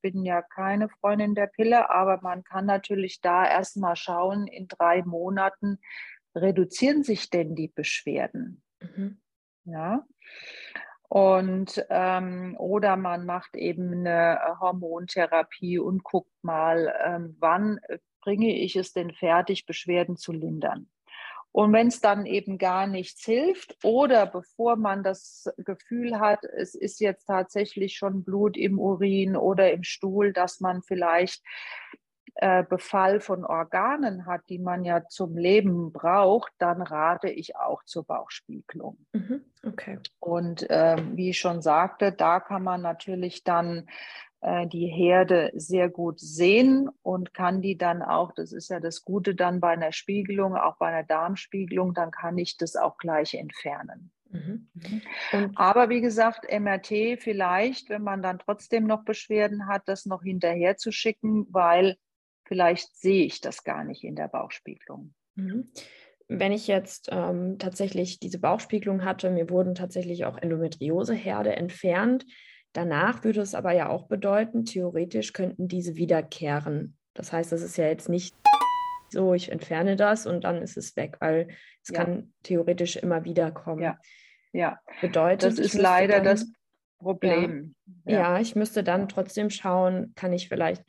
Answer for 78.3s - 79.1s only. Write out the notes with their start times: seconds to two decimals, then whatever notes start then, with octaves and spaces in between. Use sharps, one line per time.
78.45 G#5
78.53 D6
78.61 B5